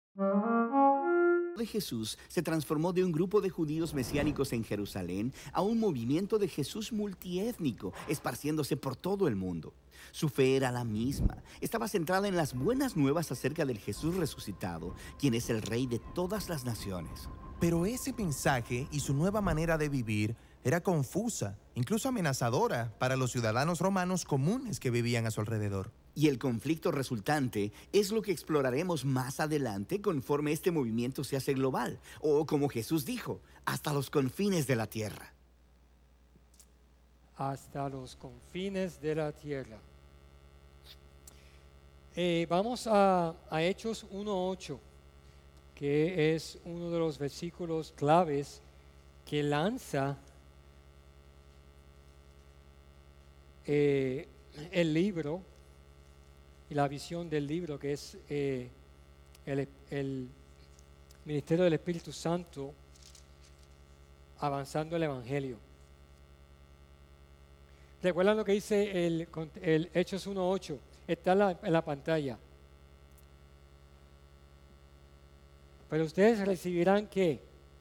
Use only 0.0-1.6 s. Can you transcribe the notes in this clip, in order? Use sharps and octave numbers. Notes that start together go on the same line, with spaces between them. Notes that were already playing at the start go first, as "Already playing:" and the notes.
G3
G#3
A#3
C#4
F4